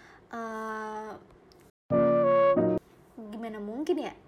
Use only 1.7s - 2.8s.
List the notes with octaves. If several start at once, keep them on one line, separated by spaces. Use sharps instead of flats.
C#3 F3 A#3 D5
C#5
A#2 F#3 A#3 D#4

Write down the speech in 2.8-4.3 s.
gimana mungkin ya?